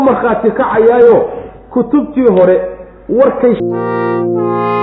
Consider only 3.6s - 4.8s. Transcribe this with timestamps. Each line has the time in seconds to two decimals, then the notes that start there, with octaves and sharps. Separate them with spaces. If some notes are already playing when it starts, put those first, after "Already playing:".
Already playing: A#2 F3
3.72 G4 A#4
4.36 F4 G#4